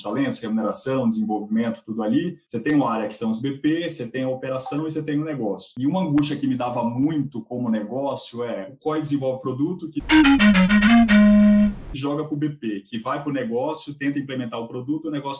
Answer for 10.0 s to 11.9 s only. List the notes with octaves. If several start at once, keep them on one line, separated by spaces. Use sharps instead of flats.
D#4
C#4
G#3
F#3
G#3
G#3
A#3
G#3